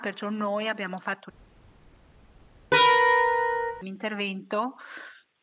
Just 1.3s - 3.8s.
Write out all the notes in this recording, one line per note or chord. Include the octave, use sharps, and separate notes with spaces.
A#4 B4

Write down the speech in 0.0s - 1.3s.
perciò noi abbiamo fatto